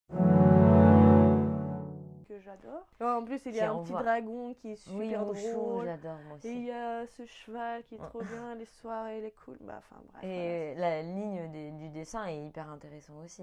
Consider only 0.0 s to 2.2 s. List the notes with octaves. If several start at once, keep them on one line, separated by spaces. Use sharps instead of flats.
F#2 D3 E3 F#3 A3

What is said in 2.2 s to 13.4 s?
que j'adore. En plus, il y a un petit voit. dragon qui est super Oui, drôle. j'adore moi Et il aussi. y a ce cheval qui est trop bien, les soirées, les cool. Bah, enfin bref. voilà, Et la ligne des- du dessin est hyper intéressant aussi.